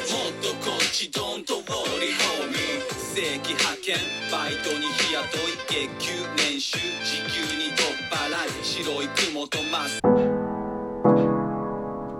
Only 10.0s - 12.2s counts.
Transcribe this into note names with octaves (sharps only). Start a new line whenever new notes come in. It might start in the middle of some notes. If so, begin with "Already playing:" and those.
A2 E3 G#3 B3
C#3 E3 G#3 B3 D4